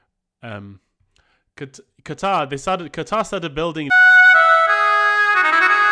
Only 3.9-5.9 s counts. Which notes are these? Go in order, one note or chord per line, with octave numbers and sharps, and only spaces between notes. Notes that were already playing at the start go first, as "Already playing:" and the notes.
Already playing: F#5
E5
G#4
F#4
D#4
E4
F#4
G#4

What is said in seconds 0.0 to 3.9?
um, Qatar they started Qatar started building